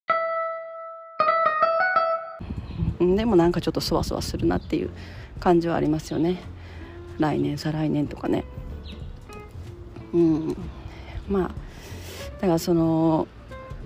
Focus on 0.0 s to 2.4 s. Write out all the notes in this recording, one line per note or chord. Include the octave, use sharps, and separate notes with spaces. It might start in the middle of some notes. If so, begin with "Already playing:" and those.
E5
D#5
E5
D#5
E5
F#5
E5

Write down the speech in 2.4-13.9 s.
でもなんかちょっとそわそわするなっていう感じはありますよね。来年再来年とかね。うん。まあだからその